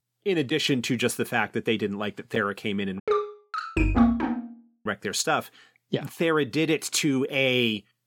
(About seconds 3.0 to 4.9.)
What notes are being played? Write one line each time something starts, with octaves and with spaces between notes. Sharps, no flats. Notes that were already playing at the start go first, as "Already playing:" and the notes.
G#4 D6
D#6 E6
G1 G2 D#4 D7 D#7
B1 A3 A#3 C4 C#6
A#3 B3 C#4 D#4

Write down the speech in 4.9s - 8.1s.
wrecked their stuff. Yeah. Thera did it to a